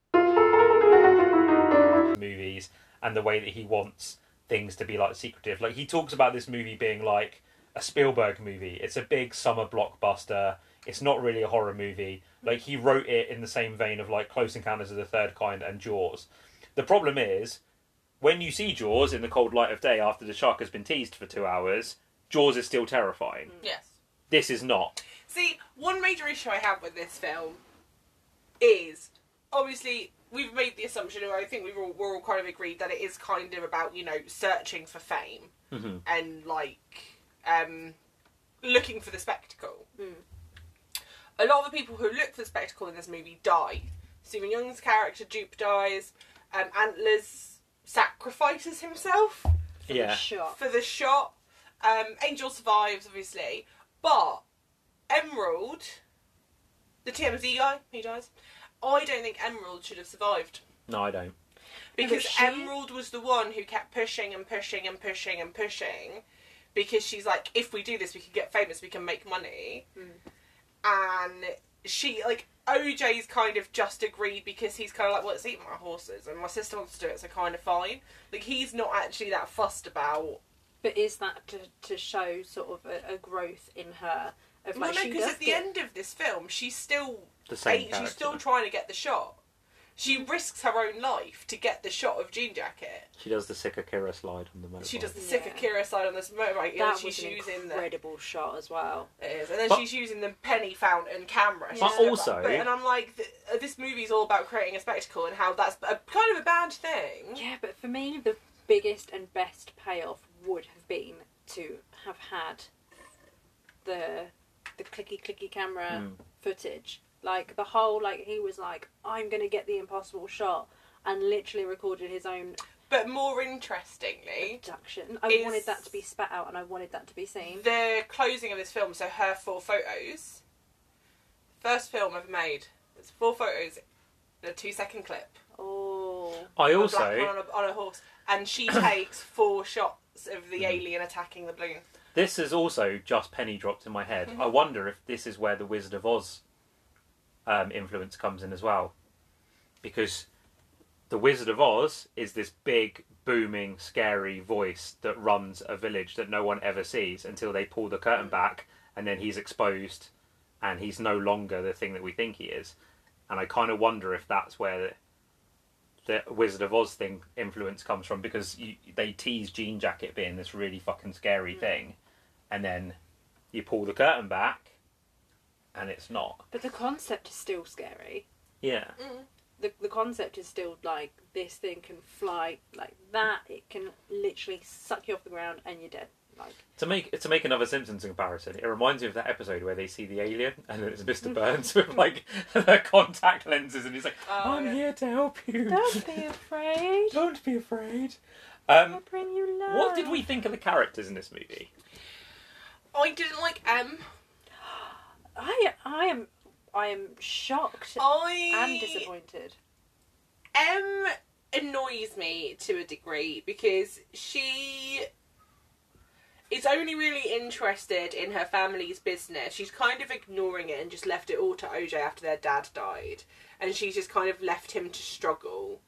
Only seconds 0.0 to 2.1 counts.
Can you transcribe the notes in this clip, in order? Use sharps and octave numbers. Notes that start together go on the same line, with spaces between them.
F4
A4
A4
A#4
A4
G#4
F#4
F#4
F4
E4
D#4
D4
E4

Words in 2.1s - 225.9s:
movies and the way that he wants things to be like secretive. Like he talks about this movie being like a Spielberg movie. It's a big summer blockbuster. It's not really a horror movie. Like he wrote it in the same vein of like Close Encounters of the Third Kind and Jaws. The problem is when you see Jaws in the cold light of day after the shark has been teased for two hours, Jaws is still terrifying. Yes. This is not. See, one major issue I have with this film is obviously we've made the assumption, and I think we've all, we're all kind of agreed that it is kind of about you know searching for fame Mm-hmm. and like um, looking for the spectacle. Mm. A lot of the people who look for the spectacle in this movie die. Steven Yeun's character Jupe dies. Um, Antlers sacrifices himself For Yeah. the shot. for the shot. Um, Angel survives, obviously, but Emerald, the TMZ guy, he dies. I don't think Emerald should have survived No, I don't. because she- Emerald was the one who kept pushing and pushing and pushing and pushing. Because she's like, if we do this, we can get famous, we can make money. And she, like, OJ's kind of just agreed because he's kind of like, well, it's eating my horses, and my sister wants to do it, so kind of fine. Like, he's not actually that fussed about But is that to, to show sort of a, a growth in her? Of Well, no, because at the get- end of this film, she's still The same she's still trying to get the shot. She risks her own life to get the shot of Jean Jacket. She does the sick Akira slide on the motorbike. She does the Yeah. sick Akira side on this motorbike, and That she's was an using the incredible shot as well. it is, and then But- she's using the penny fountain camera. She's But got that- also- but, and I'm like, th- uh, this movie's all about creating a spectacle and how that's a, kind of a bad thing. Yeah, but for me, the biggest and best payoff would have been to have had the the clicky clicky camera Mm. footage. Like the whole like he was like, I'm gonna get the impossible shot and literally recorded his own But more interestingly, abduction. I wanted that to be spat out and I wanted that to be seen. the closing of this film, so her four photos, first film I've made. It's four photos in a two second clip. Oh. I of a also black on a, on a horse, and she takes four shots of the alien attacking the balloon. This is also just penny dropped in my head. Mm-hmm. I wonder if this is where the Wizard of Oz um, influence comes in as well, because the Wizard of Oz is this big, booming, scary voice that runs a village that no one ever sees until they pull the curtain Mm. back, and then he's exposed, and he's no longer the thing that we think he is. And I kind of wonder if that's where the Wizard of Oz thing influence comes from because you, they tease Jean Jacket being this really fucking scary thing, and then you pull the curtain back, and it's not. But the concept is still scary. Yeah, The, the concept is still like this thing can fly like that. It can literally suck you off the ground and you're dead. Like to make to make another Simpsons comparison, it reminds me of that episode where they see the alien and it's Mr. Burns with like the contact lenses, and he's like, Oh, "I'm yeah. here to help you. don't be afraid. Don't be afraid." I'll Um, bring you love. what did we think of the characters in this movie? I didn't like Em. I I am I am shocked I and disappointed. Em annoys me to a degree because she is only really interested in her family's business. She's kind of ignoring it and just left it all to OJ after their dad died. And she's just kind of left him to struggle.